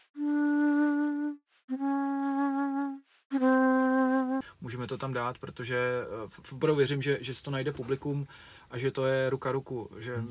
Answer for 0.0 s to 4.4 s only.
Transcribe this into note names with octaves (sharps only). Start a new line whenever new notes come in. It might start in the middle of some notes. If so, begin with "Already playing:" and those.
D4
C4
C#4
C#4
C4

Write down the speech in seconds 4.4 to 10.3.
můžeme to tam dát, protože opravdu věřím, že, že se to najde publikum a že to je ruka ruku, že hmm.